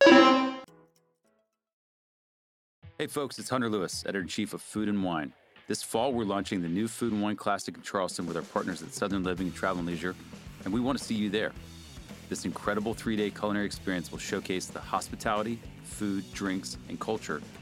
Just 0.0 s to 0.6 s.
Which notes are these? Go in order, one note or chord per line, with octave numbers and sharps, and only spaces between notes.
C#5
E4
C4